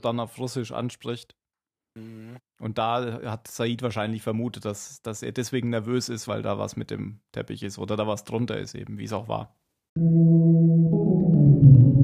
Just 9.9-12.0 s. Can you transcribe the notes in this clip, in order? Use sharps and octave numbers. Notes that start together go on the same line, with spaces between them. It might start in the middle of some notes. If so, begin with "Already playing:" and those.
E3
G#3
F#3
E3
D3
C#3
B2
B2
C#3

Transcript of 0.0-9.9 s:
dann auf Russisch anspricht. Mhm. Und da hat Said wahrscheinlich vermutet, dass, dass er deswegen nervös ist, weil da was mit dem Teppich ist oder da was drunter ist eben, wie es auch war.